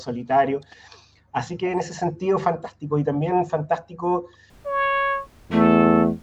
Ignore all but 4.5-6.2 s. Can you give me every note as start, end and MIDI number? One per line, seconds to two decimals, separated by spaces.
4.66 5.21 73
5.52 6.09 40
5.52 6.09 57
5.52 6.02 69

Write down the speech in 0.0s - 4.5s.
solitario. Así que en ese sentido, fantástico. Y también fantástico